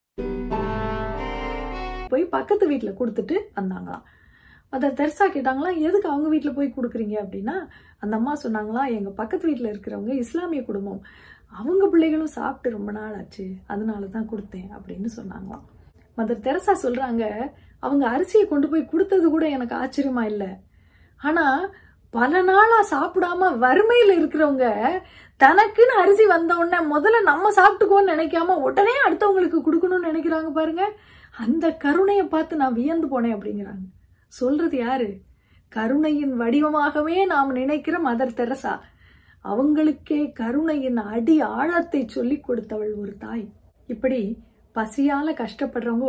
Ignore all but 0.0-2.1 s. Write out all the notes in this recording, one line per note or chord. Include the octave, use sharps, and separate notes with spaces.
D#1 F#3 G3 B3
G#2 C3 G3 A3 A5
D3 C4 A#4
F#4